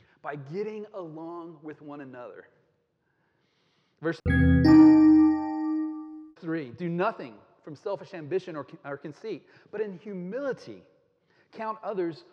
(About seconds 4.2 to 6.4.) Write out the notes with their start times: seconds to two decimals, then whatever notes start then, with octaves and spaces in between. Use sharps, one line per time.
4.26 E2 C3 G#6
4.65 D#4 G5 A5 D6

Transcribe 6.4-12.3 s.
3 Do nothing from selfish ambition or, or conceit, but in humility count others